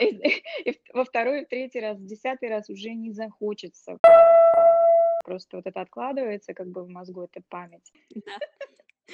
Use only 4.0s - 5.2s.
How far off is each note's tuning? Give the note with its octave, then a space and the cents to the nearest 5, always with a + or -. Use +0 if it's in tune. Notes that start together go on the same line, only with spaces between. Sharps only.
E5 +20
E5 +30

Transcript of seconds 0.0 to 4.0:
И, и во второй, в третий раз, в десятый раз уже не захочется.